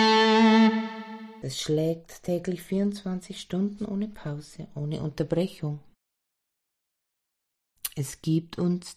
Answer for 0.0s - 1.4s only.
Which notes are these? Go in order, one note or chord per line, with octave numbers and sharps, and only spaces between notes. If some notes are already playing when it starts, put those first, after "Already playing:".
Already playing: A3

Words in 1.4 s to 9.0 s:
es schlägt täglich 24 Stunden ohne Pause, ohne Unterbrechung. Es gibt uns